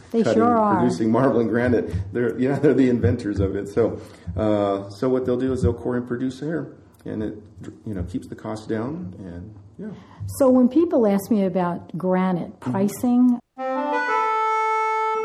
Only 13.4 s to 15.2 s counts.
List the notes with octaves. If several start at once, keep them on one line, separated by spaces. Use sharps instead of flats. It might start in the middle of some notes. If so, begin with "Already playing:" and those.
C4
D4
B4
A4